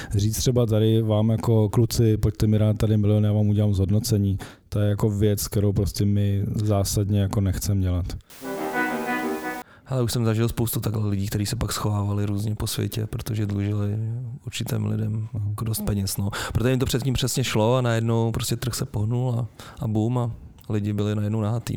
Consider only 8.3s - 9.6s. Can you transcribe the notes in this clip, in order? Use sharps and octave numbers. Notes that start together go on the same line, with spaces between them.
C3 E3 G3
D#2
D#3 F#3 B3
D#2
D#3 F#3 B3
D#2
D#3 F#3 B3